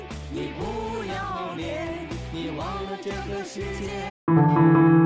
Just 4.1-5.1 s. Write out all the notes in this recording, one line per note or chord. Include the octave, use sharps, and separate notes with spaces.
E3
D3
E3
E3